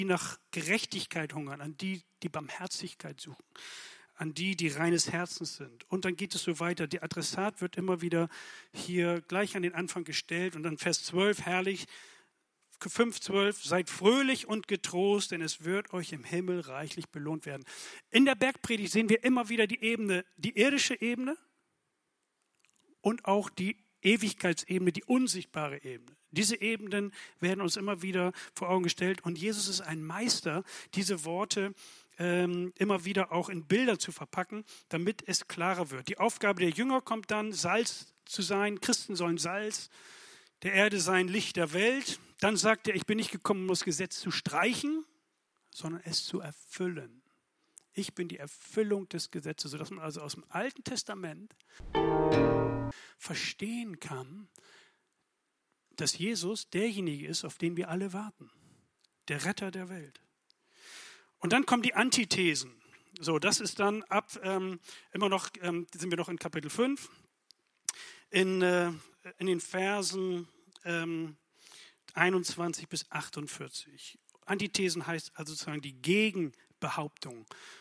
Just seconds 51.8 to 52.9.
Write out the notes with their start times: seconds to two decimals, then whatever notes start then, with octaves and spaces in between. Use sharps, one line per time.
51.95 D#3 E4 G4 A4
52.32 A#2 C#3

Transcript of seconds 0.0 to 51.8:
nach Gerechtigkeit hungern, an die, die Barmherzigkeit suchen, an die, die reines Herzens sind. Und dann geht es so weiter. Der Adressat wird immer wieder hier gleich an den Anfang gestellt und dann Vers 12, herrlich, 5,12, seid fröhlich und getrost, denn es wird euch im Himmel reichlich belohnt werden. In der Bergpredigt sehen wir immer wieder die Ebene, die irdische Ebene und auch die Ewigkeitsebene, die unsichtbare Ebene. Diese Ebenen werden uns immer wieder vor Augen gestellt und Jesus ist ein Meister, diese Worte ähm, immer wieder auch in Bilder zu verpacken, damit es klarer wird. Die Aufgabe der Jünger kommt dann, Salz zu sein. Christen sollen Salz der Erde sein, Licht der Welt. Dann sagt er, ich bin nicht gekommen, um das Gesetz zu streichen, sondern es zu erfüllen. Ich bin die Erfüllung des Gesetzes, sodass man also aus dem Alten Testament